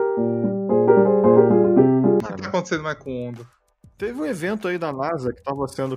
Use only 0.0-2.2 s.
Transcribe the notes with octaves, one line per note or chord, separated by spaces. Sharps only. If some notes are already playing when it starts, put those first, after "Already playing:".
Already playing: G4 A#4
A#2
G3
A#2 G#4 C5
G4 A#4
G3
G#4 C5
A#2 G#4 C5
G4 A#4
G3 F4 G#4
F4
C3 G4
G3 F4 G#4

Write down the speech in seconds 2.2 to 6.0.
que cara. tá acontecendo mais com o Undo. Teve um evento aí da NASA que estava sendo